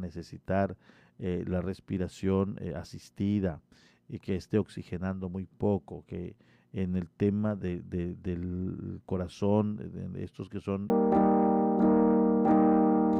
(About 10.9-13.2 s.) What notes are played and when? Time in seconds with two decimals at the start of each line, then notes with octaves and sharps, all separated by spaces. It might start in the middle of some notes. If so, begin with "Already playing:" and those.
Already playing: G3 A#3 D#4
11.12 G3 A#3 D#4
11.78 G3 A#3 D#4
12.45 G3 A#3 D#4